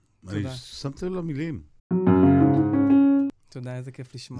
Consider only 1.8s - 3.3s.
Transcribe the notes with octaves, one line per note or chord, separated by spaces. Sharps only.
F#3
F#2
C#3
G#2
G#2
C#4
C#4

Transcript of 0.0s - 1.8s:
אני תודה. שמתי לב למילים.